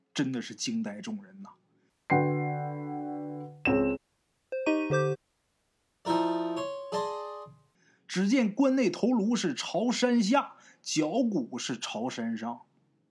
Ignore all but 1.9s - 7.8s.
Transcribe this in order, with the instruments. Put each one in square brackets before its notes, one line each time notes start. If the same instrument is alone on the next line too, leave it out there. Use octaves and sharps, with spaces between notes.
[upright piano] D3 F#4 B4 G5 C6 C7
C#2 C4 C#5 E7
[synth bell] C5
D#4 G4 D#5 A#5 C#6 D#7
D3 G4 C5 D6 G6
[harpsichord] F3 D#4 E4 A#4 D5
C#5 C6
G#4 D5 D#5 A5 C6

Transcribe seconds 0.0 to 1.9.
真的是惊呆众人呐。